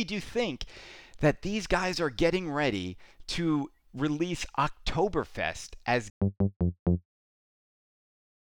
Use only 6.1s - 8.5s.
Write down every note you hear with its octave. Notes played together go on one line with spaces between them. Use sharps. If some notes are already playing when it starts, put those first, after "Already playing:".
G2
G2
F2
F2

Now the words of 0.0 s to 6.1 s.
do think that these guys are getting ready to release Oktoberfest as